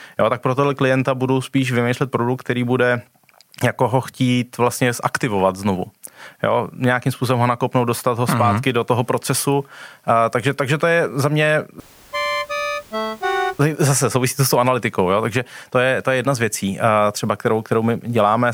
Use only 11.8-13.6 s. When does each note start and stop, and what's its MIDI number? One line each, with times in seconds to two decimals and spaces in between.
12.14 12.41 74
12.14 12.41 84
12.50 12.77 74
12.50 12.77 87
12.93 13.12 57
12.93 13.12 76
13.22 13.49 66
13.22 13.49 67
13.22 13.49 78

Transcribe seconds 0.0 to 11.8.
Jo, tak pro tohle klienta budu spíš vymýšlet produkt, který bude jako ho chtít vlastně zaktivovat znovu. Jo, nějakým způsobem ho nakopnout, dostat ho zpátky mm-hmm. do toho procesu. Uh, takže, takže to je za mě,